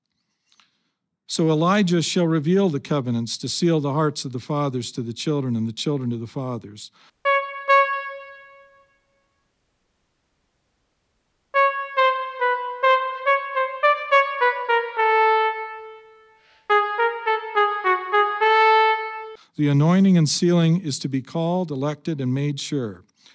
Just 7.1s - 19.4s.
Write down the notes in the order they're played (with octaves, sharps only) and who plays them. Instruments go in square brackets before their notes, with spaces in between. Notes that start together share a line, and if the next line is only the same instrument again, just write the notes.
[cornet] C#5
C#5
C#5
C5
B4
C5
C#5
C5
D5
C#5
B4
A#4
A4
G#4
A#4
A4
G#4
F#4
G#4
A4